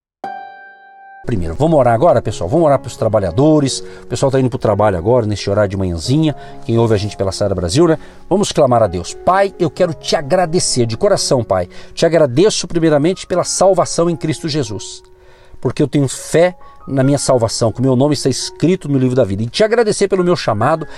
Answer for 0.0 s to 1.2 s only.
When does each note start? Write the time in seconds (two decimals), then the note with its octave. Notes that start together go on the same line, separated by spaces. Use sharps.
0.24 G5